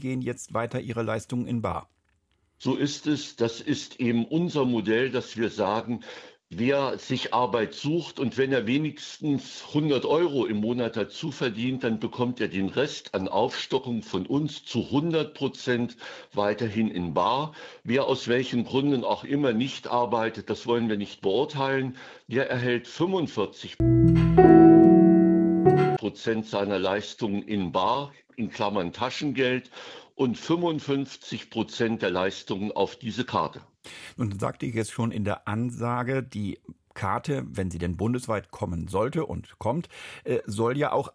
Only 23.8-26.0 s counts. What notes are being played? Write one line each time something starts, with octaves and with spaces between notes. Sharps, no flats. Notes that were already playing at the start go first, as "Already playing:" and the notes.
Already playing: B1 E4
E3
F#4
D4 E4
F#3
D4
D3 F#4